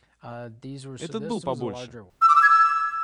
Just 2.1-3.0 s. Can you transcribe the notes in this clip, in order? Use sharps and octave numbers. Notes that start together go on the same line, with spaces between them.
E6
D6
E6
G#6
E6